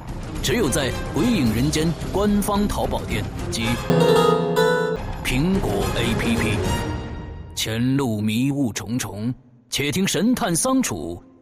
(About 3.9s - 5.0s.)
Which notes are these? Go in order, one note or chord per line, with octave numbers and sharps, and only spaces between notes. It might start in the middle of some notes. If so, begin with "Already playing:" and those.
Already playing: E2 C#3 F3
A#4
A4
G#4 A#4
A4 B4